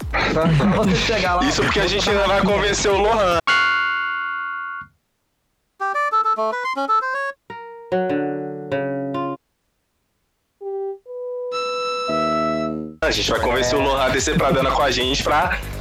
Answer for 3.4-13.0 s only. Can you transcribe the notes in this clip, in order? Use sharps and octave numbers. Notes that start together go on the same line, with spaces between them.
C#6 F6 F#6 C7
G4
D5
A4
A4
A3
B4
C6
C#4
A4
C5
C#5
A#4
F#3
D3
C#3
F4
G4
B4
E6
D#2 E5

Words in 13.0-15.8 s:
A gente vai convencer é. o Lohan a descer pra Dana com a gente pra